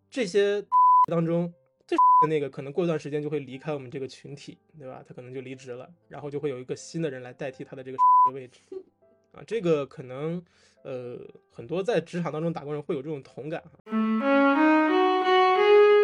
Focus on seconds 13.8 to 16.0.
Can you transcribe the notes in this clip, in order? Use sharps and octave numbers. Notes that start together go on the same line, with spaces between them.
A3
C#4
D#4
F#4
F#4
G#4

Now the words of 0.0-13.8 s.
这些当中最那个，可能过一段时间就会离开我们这个群体，对吧？他可能就离职了，然后就会有一个新的人来代替他的这个位置。啊，这个可能，呃，很多在职场当中打工人会有这种同感哈。